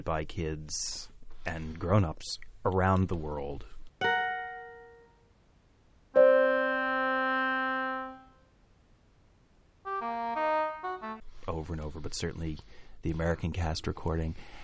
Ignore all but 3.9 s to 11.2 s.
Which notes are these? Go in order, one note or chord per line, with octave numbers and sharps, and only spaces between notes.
A#4 F#5
C4 C5 D5
G4
A#3
D#4
F#4
A3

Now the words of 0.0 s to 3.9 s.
by kids and grown-ups around the world